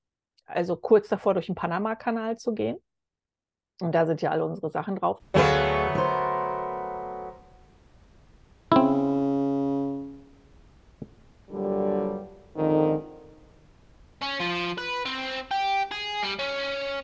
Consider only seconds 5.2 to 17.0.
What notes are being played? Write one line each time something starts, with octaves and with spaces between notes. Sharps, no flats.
D2 F#3 A3 B3 G#4 F5
A#4 C5
C#3 C4 E4
G2 A#2 D3 F#3 G3
F2 G#2 D3 D#3
C#4
F3
B4
C4
G4
G#4
G3
C#4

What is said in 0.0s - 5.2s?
also kurz davor durch den Panama-Kanal zu gehen. Und da sind ja alle unsere Sachen drauf.